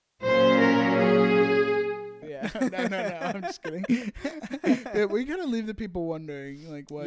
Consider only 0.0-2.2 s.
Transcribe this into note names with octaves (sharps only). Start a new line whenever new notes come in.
A#2 F#3 C#4 C5
A#4
G#4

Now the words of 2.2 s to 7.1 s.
yeah. no, no, no. I'm just kidding. Yeah, we gotta leave the people wondering, like, what?